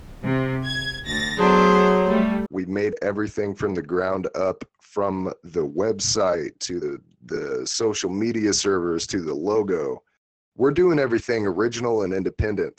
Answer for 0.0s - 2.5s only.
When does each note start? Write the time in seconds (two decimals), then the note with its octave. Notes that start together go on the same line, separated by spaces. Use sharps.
0.22 C3
0.63 G#6
1.06 D2 A6 A#6
1.39 F#3 A3 B3 D4 G#4 C5
2.08 G3 A3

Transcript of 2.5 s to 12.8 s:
We made everything from the ground up, from the website to the, the social media servers to the logo. We're doing everything original and independent.